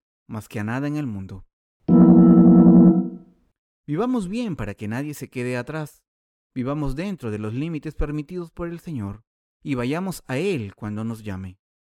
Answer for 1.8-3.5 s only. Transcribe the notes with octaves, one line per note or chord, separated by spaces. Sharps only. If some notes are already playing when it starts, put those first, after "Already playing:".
F3 F#3 A#3 B3 E4